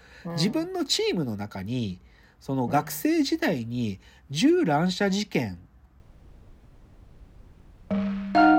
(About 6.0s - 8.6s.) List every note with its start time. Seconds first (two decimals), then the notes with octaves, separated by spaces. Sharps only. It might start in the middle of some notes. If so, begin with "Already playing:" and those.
7.91 G3
8.35 D#4 F5 F#5 F6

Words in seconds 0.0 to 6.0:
うん。自分のチームの中に、その学生時代に銃乱射事件